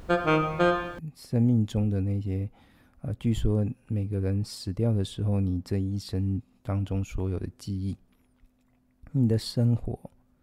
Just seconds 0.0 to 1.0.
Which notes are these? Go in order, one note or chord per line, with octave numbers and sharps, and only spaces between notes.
F3
D#3
F3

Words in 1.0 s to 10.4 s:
生命中的那些，呃，据说每个人死掉的时候，你这一生当中所有的记忆，你的生活，